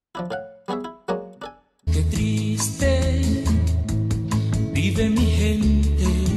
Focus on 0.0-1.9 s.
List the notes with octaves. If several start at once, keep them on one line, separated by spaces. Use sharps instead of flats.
F3 D4 E4
A2 F5 F#5
G3 B3 G#4 C#5 E5
E4
F#3 G#3 A#3 D4 C#5 D#5
D4 A4 G#5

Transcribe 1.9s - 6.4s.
Vive mi gente.